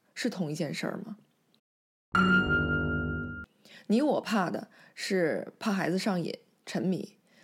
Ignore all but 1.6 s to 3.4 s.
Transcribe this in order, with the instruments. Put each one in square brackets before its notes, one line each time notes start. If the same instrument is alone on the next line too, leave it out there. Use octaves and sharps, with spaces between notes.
[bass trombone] G1 [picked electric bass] F#3 [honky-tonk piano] F6
[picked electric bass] D#2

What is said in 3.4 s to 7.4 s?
你我怕的是怕孩子上瘾沉迷，